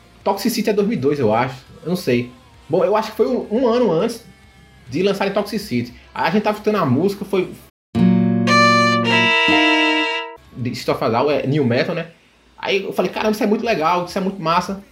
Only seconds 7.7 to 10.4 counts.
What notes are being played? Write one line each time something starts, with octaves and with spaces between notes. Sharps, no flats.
A#2 F#3
D5
E4 A#4
D#4 D#5 F5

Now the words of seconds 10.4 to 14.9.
de System of a Down, é New Metal, né? Aí eu falei, caramba, isso é muito legal, isso é muito massa.